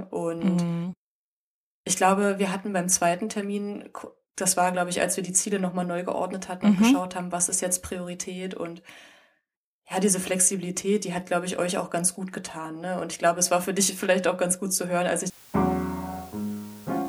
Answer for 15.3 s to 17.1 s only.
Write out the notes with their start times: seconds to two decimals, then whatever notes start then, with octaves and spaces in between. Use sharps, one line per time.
15.54 B1 E2 F#3 C#4 C6 D6
16.33 G#2
16.87 F3 C#4 F4 F#5